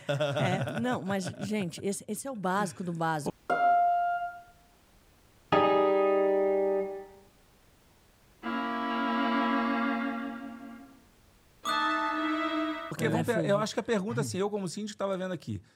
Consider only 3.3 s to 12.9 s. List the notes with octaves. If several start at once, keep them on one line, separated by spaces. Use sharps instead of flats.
F5
G3 D#4 G#4
A#3 C#4 E4
D#4 E5 A5 D6 D#6 F#6
D#4 E4 E5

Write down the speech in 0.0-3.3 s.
É, não, mas, gente, esse, esse é o básico do básico.